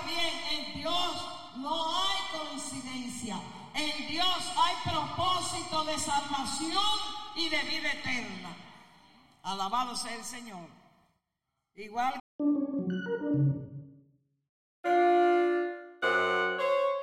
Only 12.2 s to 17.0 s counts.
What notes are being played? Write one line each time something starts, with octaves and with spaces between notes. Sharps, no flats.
D4
C#4
F#3
F#6
A#4
D4
C#3
D4 F4
F#2 C4 F#5
C5 C#5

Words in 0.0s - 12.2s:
bien, en Dios no hay coincidencia. En Dios hay propósito de salvación y de vida eterna. Alabado sea el Señor. Igual